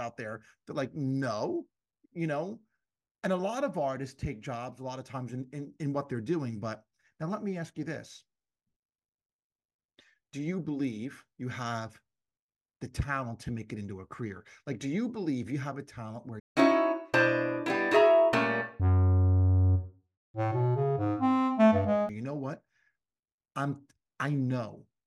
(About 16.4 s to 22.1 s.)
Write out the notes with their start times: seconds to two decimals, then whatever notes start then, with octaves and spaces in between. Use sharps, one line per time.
16.57 C#4 D#4 E4 F#4 C#5
17.14 B2 D4 E4 C5 A5
17.66 G3 B3 E4
17.91 E4 F#4 G#4 E5 A#5
18.33 A#2 G3 A3 A#3 C#4
18.80 F#2
20.37 A2
20.53 B2
20.76 C#3
20.98 G#2
21.20 C4
21.59 A3
21.73 G2
21.86 G#3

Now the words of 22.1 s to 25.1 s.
you know what? I'm I know